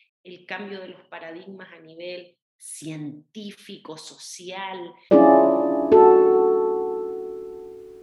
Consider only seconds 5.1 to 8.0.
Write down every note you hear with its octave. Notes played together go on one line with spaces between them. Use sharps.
C#4 D4 E4 F4 G#4 D5
F#4 A4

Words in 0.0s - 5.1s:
el cambio de los paradigmas a nivel científico, social,